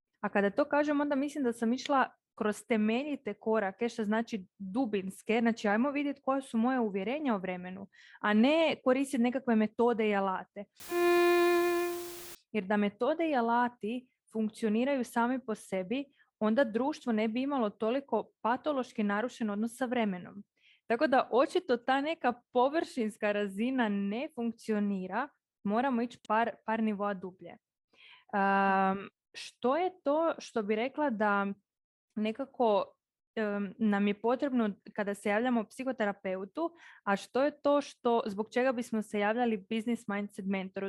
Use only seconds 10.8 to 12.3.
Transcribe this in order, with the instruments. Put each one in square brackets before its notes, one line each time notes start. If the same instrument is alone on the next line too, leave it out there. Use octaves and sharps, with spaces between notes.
[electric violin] F4